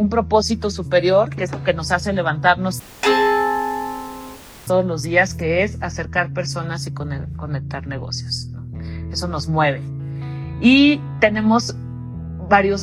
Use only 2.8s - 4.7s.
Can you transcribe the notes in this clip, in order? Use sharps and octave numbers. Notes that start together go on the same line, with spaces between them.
C4 G#4 G#5 A5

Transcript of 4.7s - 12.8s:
todos los días, que es acercar personas y conectar negocios. Eso nos mueve. Y tenemos varios